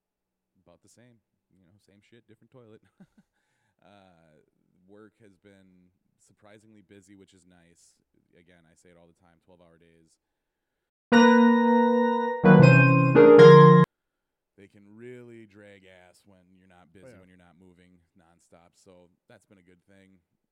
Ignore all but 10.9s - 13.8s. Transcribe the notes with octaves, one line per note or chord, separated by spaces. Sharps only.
A#3 B4 A#5 A#6
D#3 F3 F#3 A#3 B4
C3 E3 C#4 C5 D#7
A3 D4 G#4 A#4
D3 F3 A#4 C6 G#6 A#6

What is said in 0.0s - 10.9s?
about the same. You know, same shit, different toilet. uh, work has been surprisingly busy, which is nice. Again, I say it all the time 12 hour days.